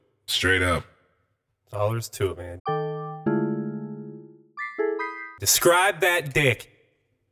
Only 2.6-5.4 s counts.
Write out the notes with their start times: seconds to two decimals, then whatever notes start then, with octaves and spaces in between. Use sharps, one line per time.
2.66 D#3 A4 G5 D6
3.26 D3 G#3 A3 E4 F4 G#4
4.57 D6 A6 B6 C7
4.78 E4 G#4 A4
4.99 B5 D#6 G6 B6 C7